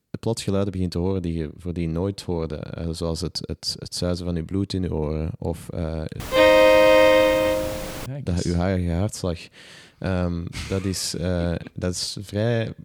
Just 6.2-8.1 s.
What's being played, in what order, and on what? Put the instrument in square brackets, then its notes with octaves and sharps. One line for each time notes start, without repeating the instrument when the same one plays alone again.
[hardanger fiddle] D#4 C5